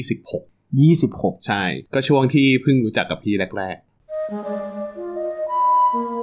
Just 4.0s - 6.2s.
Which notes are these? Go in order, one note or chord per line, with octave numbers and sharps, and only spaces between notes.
D#5
G#3
D5
F4
D#5
B5
A#3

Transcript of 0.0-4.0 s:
26ยี่สิบหกใช่ ก็ช่วงที่เพิ่งรู้จักกับพี่แรก